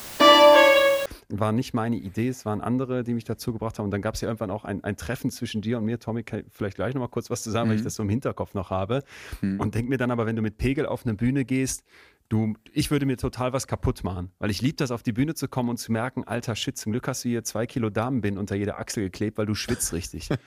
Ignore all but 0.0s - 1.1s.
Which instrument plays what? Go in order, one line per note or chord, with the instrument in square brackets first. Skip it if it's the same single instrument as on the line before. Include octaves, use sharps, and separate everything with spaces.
[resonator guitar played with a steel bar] D4 E4 [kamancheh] D5
[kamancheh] C#5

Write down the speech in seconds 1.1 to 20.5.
War nicht meine Idee, es waren andere, die mich dazu gebracht haben. Und dann gab es ja irgendwann auch ein, ein Treffen zwischen dir und mir. Tommy, kann ich vielleicht gleich nochmal kurz was zu sagen, weil ich das so im Hinterkopf noch habe. Und denk mir dann aber, wenn du mit Pegel auf eine Bühne gehst, Du, ich würde mir total was kaputt machen, weil ich liebe das, auf die Bühne zu kommen und zu merken, alter Shit, zum Glück hast du hier zwei Kilo Damenbind unter jeder Achsel geklebt, weil du schwitzt richtig.